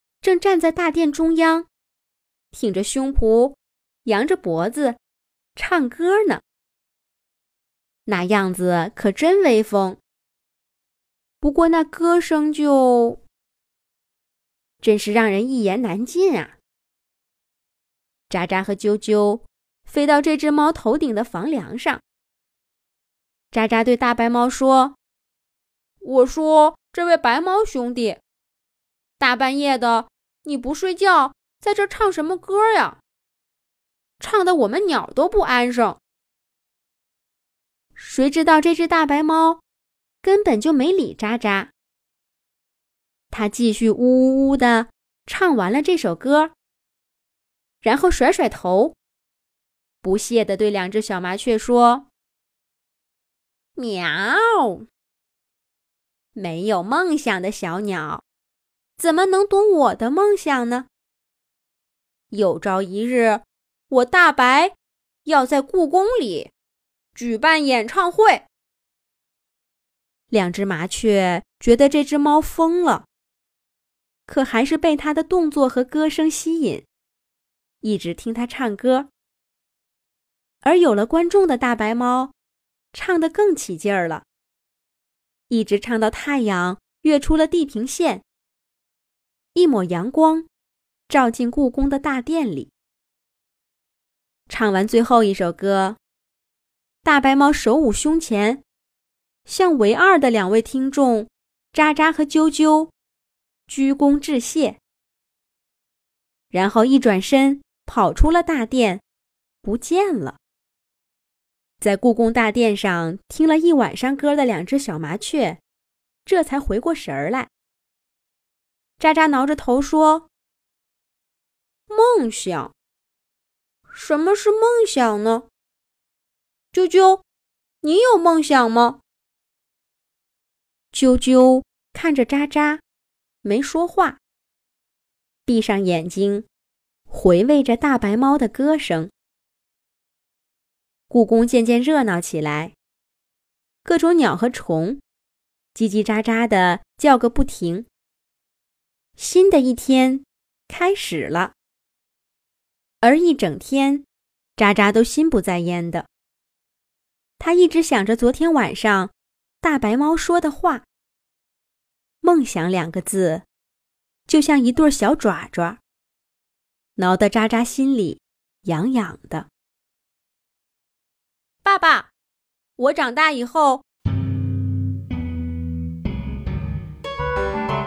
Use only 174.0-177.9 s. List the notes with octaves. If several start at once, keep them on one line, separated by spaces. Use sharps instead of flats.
G2 C3 D#3 F#3
E2 B3
D1 C2 F#3 G#3
G1 C#2 D#3 F#3
C#5
C#2 D3 B4
C2 G3
A3 D4
C#3 F#3 G#3 A3 E5 C6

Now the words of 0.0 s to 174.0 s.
正站在大殿中央。挺着胸脯，扬着脖子，唱歌呢。那样子可真威风。不过那歌声就真是让人一言难尽啊！喳喳和啾啾飞到这只猫头顶的房梁上。喳喳对大白猫说：“我说，这位白猫兄弟，大半夜的你不睡觉？”在这唱什么歌呀？唱的我们鸟都不安生。谁知道这只大白猫根本就没理喳喳，它继续呜呜呜的唱完了这首歌，然后甩甩头，不屑的对两只小麻雀说：“喵，没有梦想的小鸟，怎么能懂我的梦想呢？”有朝一日，我大白要在故宫里举办演唱会。两只麻雀觉得这只猫疯了，可还是被它的动作和歌声吸引，一直听它唱歌。而有了观众的大白猫，唱得更起劲儿了，一直唱到太阳跃出了地平线，一抹阳光。照进故宫的大殿里，唱完最后一首歌，大白猫手捂胸前，向唯二的两位听众喳喳和啾啾鞠躬致谢，然后一转身跑出了大殿，不见了。在故宫大殿上听了一晚上歌的两只小麻雀，这才回过神儿来。喳喳挠着头说。梦想？什么是梦想呢？啾啾，你有梦想吗？啾啾看着喳喳，没说话，闭上眼睛，回味着大白猫的歌声。故宫渐渐热闹起来，各种鸟和虫叽叽喳喳的叫个不停。新的一天开始了。而一整天，渣渣都心不在焉的。他一直想着昨天晚上大白猫说的话。梦想两个字，就像一对小爪爪，挠得渣渣心里痒痒的。爸爸，我长大以后